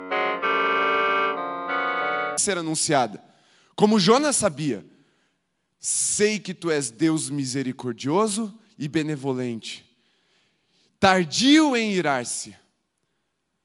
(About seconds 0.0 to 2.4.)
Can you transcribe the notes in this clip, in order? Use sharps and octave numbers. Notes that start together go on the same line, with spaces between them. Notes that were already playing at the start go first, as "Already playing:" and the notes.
Already playing: F#2
F3 F#3 G#3
F#2 G3 A3
D3
F#2
F3
F#2 B3 C#4
D3